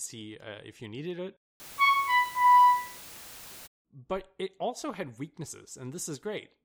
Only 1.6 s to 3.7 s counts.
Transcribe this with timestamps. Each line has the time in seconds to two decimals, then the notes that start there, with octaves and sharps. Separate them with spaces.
1.80 C#6
2.08 B5
2.36 B5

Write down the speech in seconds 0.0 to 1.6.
C uh, if you needed it